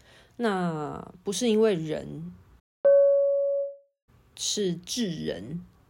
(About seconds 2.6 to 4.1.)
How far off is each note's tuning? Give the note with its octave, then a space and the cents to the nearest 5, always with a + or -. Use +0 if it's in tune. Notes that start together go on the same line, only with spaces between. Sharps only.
C#5 +20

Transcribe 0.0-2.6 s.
那不是因为人